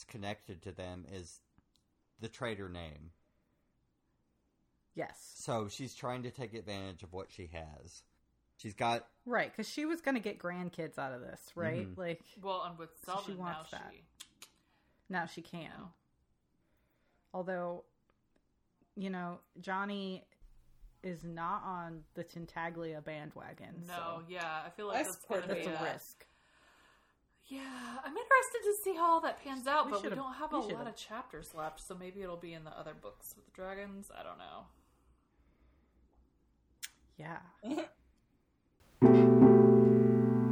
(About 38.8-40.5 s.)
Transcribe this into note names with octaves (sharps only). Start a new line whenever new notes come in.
B2 A3 G4
B2 A3 G4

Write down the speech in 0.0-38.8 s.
connected to them is the trader name. yes, So she's trying to take advantage of what she has. She's got right, because she was going to get grandkids out of this, right? Mm-hmm. Like Well, and with So she Selden now, wants that. she now she can. No. Although, you know, Jani is not on the Tintaglia bandwagon. no, so yeah, I feel like I that's support gonna that's be a a risk. Yeah, I'm interested to see how all that pans out, We but we don't have we a lot should've. of chapters left, so maybe it'll be in the other books with the dragons. I don't know. Yeah.